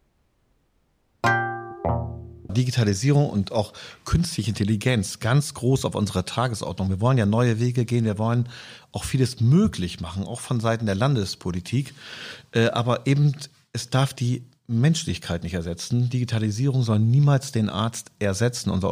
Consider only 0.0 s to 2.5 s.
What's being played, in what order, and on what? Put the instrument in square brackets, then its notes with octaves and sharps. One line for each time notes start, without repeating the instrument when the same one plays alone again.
[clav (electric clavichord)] A#2 [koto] F4 G4
[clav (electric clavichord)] E2 A#2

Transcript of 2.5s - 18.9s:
Digitalisierung und auch künstliche Intelligenz ganz groß auf unserer Tagesordnung. Wir wollen ja neue Wege gehen. Wir wollen auch vieles möglich machen, auch von Seiten der Landespolitik. Äh, aber eben, es darf die Menschlichkeit nicht ersetzen. Digitalisierung soll niemals den Arzt ersetzen und soll